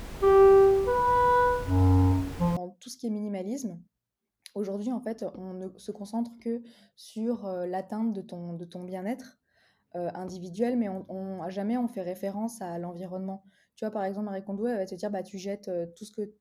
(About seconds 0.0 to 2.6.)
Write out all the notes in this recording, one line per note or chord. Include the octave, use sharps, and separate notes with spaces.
G4
B4
F#2
F3